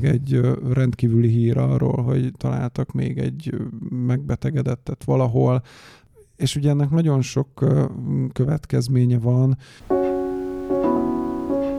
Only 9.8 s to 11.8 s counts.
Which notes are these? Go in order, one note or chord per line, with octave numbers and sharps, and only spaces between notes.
C#4 F#4
C#4 F#4
B3 E4
B3
C#4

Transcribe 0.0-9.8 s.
egy rendkívüli hír arról, hogy találtak még egy megbetegedettet valahol, és ugye ennek nagyon sok következménye van.